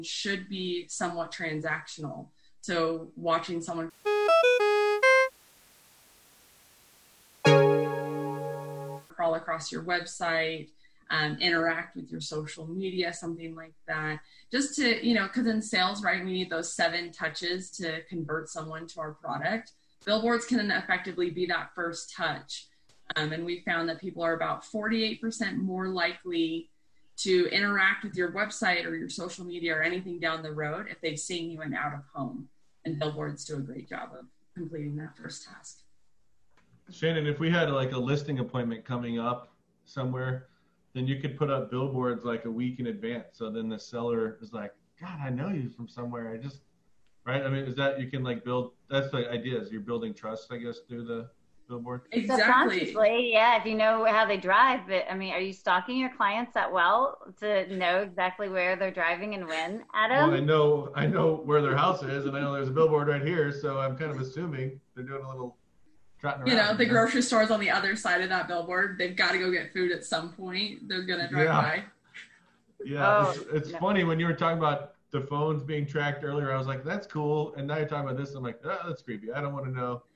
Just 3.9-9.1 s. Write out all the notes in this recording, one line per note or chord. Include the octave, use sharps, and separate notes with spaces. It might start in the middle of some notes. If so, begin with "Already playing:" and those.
G#4
E5
B4
G#4
C5
D3 G#4 A#4 C#5 G#5